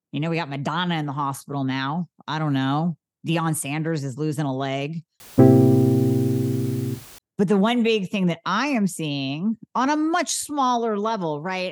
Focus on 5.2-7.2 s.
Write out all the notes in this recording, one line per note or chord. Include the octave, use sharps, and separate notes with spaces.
A2 C3 A#3 C4 E4 G4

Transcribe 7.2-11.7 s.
But the one big thing that I am seeing on a much smaller level, right?